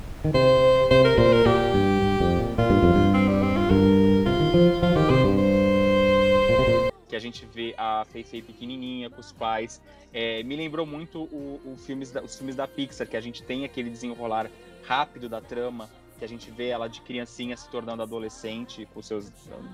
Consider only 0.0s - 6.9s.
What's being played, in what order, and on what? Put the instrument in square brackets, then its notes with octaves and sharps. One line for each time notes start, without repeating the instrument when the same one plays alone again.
[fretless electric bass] D#3
[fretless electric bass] C3 [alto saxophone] C5
[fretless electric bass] C3 [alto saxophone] C5
[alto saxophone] A#4
[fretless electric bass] A#2 [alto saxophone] C5
[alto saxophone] A#4
[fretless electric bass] A#2 [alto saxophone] G4
[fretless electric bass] G2
G2
F2
A#2
[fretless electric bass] A#2 [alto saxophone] F4
[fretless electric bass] G2
F2
G2
[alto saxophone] C4
G3
C4
F4
[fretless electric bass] G2 [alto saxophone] A#4
[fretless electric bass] C3 [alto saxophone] F4
[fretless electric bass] D#3
F3
[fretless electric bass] F3 [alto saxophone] F4
[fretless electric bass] D#3 [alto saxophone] G4
[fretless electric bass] C3 [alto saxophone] C5
[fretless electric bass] G2
[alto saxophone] C5
[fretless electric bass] A#2
C3
A#2